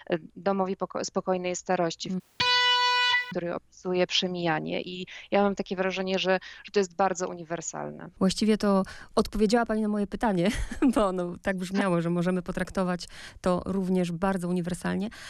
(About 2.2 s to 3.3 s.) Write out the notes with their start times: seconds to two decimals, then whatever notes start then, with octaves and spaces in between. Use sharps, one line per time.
2.41 B4